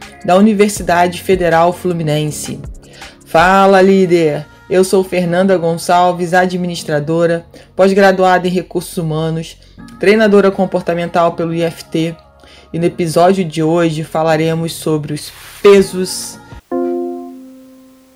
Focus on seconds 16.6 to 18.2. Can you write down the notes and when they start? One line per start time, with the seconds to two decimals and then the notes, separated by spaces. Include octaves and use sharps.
16.71 C4 F4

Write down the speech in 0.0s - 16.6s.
da Universidade Federal Fluminense. Fala, líder! Eu sou Fernanda Gonçalves, administradora, pós-graduada em recursos humanos, treinadora comportamental pelo IFT, e no episódio de hoje falaremos sobre os pesos